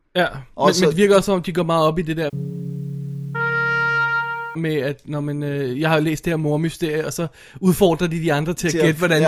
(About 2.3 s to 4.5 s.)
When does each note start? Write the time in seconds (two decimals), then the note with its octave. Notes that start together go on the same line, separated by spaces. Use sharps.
2.33 C#3 F3
3.35 A#4